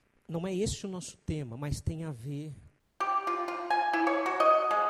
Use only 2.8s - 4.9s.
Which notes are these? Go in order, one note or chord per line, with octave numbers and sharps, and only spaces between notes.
G4
F4
F4
G#5
E4
C#5
F#4
D#5
G#3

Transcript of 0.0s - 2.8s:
Não é esse o nosso tema, mas tem a ver